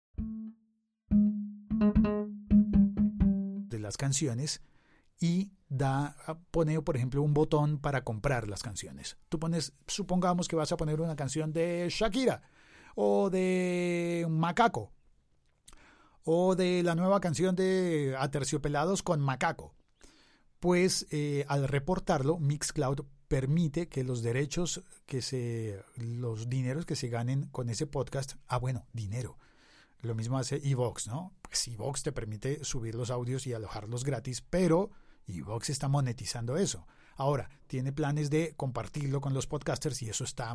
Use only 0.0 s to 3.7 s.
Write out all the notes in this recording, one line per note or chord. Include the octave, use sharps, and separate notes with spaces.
A3
G#3
A3
G#3
A3
G#3
G#3
G3
G#3
G3